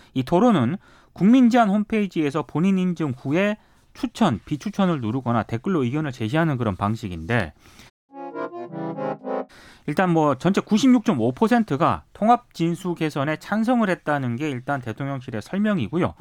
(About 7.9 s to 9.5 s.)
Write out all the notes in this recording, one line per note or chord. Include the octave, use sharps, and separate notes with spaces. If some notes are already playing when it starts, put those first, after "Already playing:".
F3 C#4
C3 F3 D4 E4 F4 A#4
B2 F4
C#3 E3 G3
C3 D#3 G#3 C4 C#4
F#3 G#3 A3 B3 C4